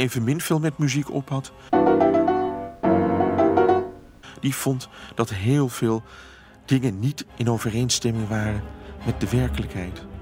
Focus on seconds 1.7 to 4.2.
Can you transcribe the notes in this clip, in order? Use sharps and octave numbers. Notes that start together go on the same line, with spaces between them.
G2 E3 B3 D4 F#4
F#4 A#4
E4 G4
E4
F#4
G1 F#2 C#3 E3 A#3 E4
F#4
E4 G4
F#4 A#4
F#4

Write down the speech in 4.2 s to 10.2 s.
Die vond dat heel veel dingen niet in overeenstemming waren met de werkelijkheid.